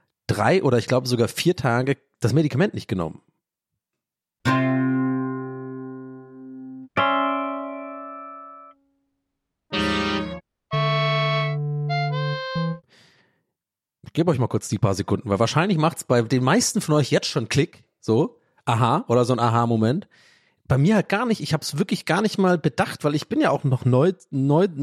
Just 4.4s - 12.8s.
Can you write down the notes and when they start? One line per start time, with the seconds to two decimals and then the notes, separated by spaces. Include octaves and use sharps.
4.45 C3 C4 F4
6.97 C#4 D5 E5 C6
9.73 D#2 G#2 F3 G3 D#4 C#5
10.73 D3 E5 C#6
11.90 F5
12.12 C5
12.55 E3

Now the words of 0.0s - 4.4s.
drei oder ich glaube sogar vier Tage das Medikament nicht genommen.